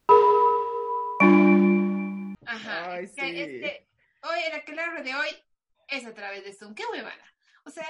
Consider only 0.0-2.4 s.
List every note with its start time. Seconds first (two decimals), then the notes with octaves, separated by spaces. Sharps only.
0.09 G#4 A#4 B5
1.20 G3 D4 F4 D7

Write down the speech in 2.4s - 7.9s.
Ajá. Ay, sí. este, hoy, el aquelarre de hoy es a través de Zoom. ¡Qué huevada! O sea,